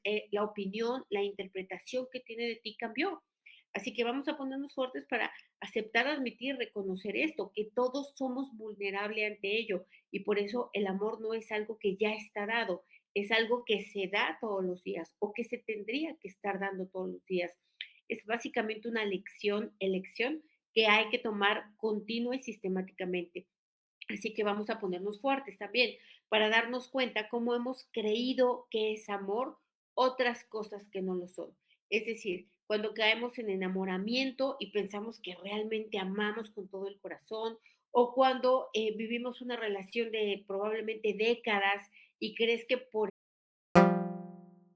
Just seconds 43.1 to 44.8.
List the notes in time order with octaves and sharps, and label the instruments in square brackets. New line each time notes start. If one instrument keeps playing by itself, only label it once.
[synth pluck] F3 G3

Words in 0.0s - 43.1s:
eh, la opinión, la interpretación que tiene de ti cambió. Así que vamos a ponernos fuertes para aceptar, admitir, reconocer esto, que todos somos vulnerables ante ello y por eso el amor no es algo que ya está dado, es algo que se da todos los días o que se tendría que estar dando todos los días. Es básicamente una lección, elección que hay que tomar continua y sistemáticamente. Así que vamos a ponernos fuertes también para darnos cuenta cómo hemos creído que es amor otras cosas que no lo son. Es decir, cuando caemos en enamoramiento y pensamos que realmente amamos con todo el corazón, o cuando eh, vivimos una relación de probablemente décadas y crees que por